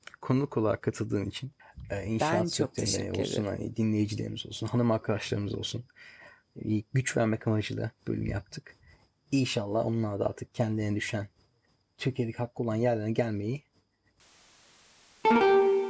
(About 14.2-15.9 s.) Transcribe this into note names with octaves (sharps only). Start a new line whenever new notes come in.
A4
A#3
A#4
G4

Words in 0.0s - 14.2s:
Konuk olarak katıldığın için. Ee, İnşaat Ben çok teşekkür olsun, hani dinleyicilerimiz olsun, hanım arkadaşlarımız olsun. Bir güç vermek amacıyla bölüm yaptık. İnşallah onlar da artık kendilerine düşen Türkiye'deki hakkı olan yerlerine gelmeyi